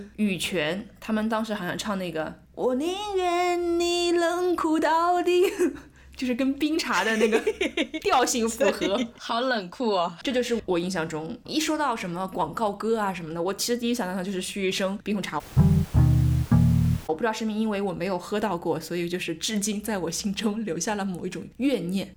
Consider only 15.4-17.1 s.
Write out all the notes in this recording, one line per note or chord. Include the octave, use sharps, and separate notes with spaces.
F1 D3 E3 G3
D#2 B2 D#3
F1 B2 E3 A#3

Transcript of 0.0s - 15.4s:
羽泉，他们当时好像唱那个“我宁愿你冷酷到底”，就是跟冰茶的那个调性符合。好冷酷哦。这就是我印象中，一说到什么广告歌啊什么的，我其实第一想到的就是徐玉生冰红茶。